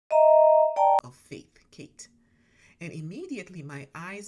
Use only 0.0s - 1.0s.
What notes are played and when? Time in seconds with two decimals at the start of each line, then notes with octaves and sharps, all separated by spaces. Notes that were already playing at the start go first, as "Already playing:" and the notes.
0.11 D#5 E5 A#5
0.76 D5 G5 A5 A#5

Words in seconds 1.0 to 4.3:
of Faith, Kate. And immediately my eyes